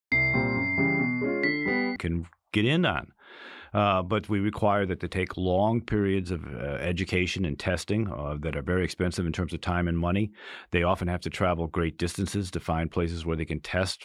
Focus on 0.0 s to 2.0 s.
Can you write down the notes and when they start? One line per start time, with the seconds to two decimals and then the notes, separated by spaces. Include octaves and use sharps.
0.12 C2 C7
0.34 A#2 G3 C4
0.56 F#2
0.78 C#3 E3 G3
0.99 B2
1.21 G#3 C#4 F4
1.43 D3 B6
1.66 G3 B3